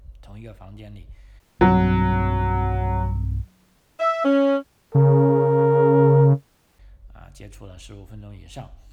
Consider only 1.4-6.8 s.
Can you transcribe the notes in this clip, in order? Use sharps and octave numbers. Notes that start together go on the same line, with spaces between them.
B1 G2 F#3 C4
E5
C#4
C#3 A#4